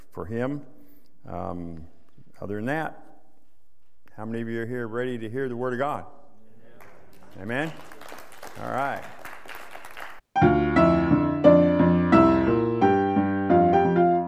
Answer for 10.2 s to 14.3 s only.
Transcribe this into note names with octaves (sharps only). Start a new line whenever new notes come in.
G5
D2 F4 F5
F2 E4 E5
D3
F2 D4 D5
F2
C2 E4 E5
A#2
G2 G4 G5
G2
F2 F4 F5
G4 G5
F2
F4 F5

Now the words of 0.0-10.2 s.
for him. Um, other than that, how many of you are here ready to hear the Word of God? Amen? All right.